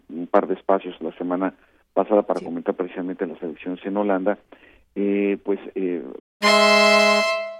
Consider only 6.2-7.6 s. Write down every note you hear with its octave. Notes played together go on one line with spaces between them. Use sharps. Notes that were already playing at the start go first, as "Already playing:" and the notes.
G#3 E5 C6